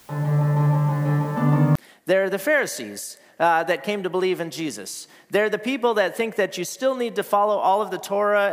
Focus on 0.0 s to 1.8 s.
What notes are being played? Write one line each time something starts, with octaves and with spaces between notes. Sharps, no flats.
D3
D3
D3
D3
D3
D3
D3
D3
B3 D4
D#3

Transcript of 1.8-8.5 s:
They're the Pharisees uh, that came to believe in Jesus. They're the people that think that you still need to follow all of the Torah